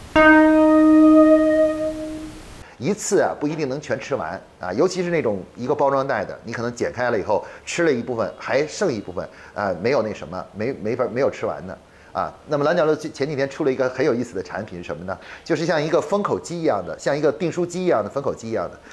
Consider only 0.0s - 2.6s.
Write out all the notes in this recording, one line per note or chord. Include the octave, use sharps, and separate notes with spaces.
D#4 D#5